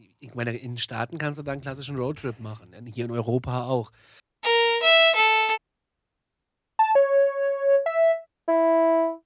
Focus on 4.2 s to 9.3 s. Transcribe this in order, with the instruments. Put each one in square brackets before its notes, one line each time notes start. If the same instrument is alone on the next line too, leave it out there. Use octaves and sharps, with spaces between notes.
[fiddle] A#4
E5
A4
[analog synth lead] A5
C#5
E5
[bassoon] E4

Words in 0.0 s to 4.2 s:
ich meine, in den Staaten kannst du da einen klassischen Roadtrip machen. Hier in Europa auch.